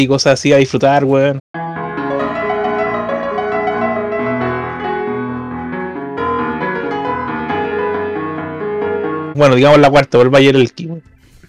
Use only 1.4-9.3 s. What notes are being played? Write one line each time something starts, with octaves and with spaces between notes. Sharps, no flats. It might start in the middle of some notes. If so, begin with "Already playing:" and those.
E3
C#2
C#3
C#5
A#1 D#5
E5
G#3
F#5
A#1 F#5
E5
A#2
D#5
A#1 C#5
C#5
G#3
F#5
A#1 E5
F#5
A#2
E5
G#3 D#5
E5
B2
E5
E1 F#4
E2
G#4
G#3 F#4
B2
E1
E2
F#3
C#3
E1 A#4
D#2
F#3 B4
A#4
C#3
G#4
E1 B4
D#2
F#2 G#4
A#4
G#3
B4
F#2
D#3
F#2
G#3
F#2 A#4
D#3